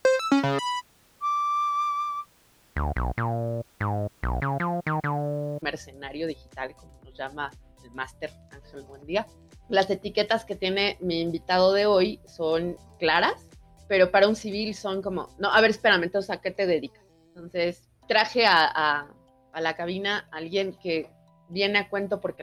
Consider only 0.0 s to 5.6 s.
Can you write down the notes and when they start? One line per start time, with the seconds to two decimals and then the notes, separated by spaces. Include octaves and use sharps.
0.05 C5
0.19 E6
0.32 C#4
0.43 C#3
0.59 B5
1.20 D6
2.76 D2
2.96 B1
3.18 A#2
3.80 G#2
4.23 B1
4.42 C#3
4.60 F3
4.87 D#3
5.04 D3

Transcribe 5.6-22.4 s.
mercenario digital, como nos llama el máster Ángel Buendía. Las etiquetas que tiene mi invitado de hoy son claras, pero para un civil son como, no, a ver, espérame, entonces, ¿a qué te dedicas? Entonces, traje a, a la cabina a alguien que viene a cuento porque